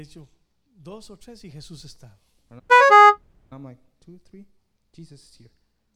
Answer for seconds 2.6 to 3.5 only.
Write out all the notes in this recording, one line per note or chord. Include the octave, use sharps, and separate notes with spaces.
B4
C#5
G#4